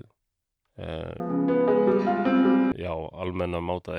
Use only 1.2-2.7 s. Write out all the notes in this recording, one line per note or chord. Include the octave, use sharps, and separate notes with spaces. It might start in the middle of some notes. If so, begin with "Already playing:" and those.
Already playing: F3 G#3 B3
C#3
B3
G#3
G3
F4
C4
G3